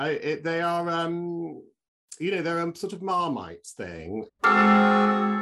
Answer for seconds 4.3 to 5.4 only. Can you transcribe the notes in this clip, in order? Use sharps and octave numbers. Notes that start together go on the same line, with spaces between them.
G#3 C4 F#4 G#4 A4 D6 F6 C7